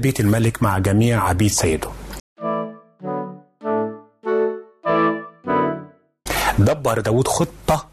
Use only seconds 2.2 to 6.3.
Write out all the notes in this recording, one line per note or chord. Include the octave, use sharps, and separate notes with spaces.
E3 A3 E4 D5
D3 F#3 B3
A2 A3 D4
A3 F#4 A4 D5
E3 A3 E4 D5
F#2 D3 B3 E4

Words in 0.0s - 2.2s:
بيت الملك مع جميع عبيد سيده.